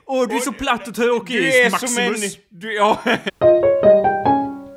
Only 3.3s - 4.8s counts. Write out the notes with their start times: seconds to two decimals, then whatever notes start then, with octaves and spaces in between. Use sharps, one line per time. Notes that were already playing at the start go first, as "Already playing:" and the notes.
3.41 F4 D#5
3.63 C#5
3.83 G3 D#5
4.04 G5
4.25 C#4 G#5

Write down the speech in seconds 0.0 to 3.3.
Åh, du är Och- så platt och tråkig, Du är Maximus. som en... Du, ja,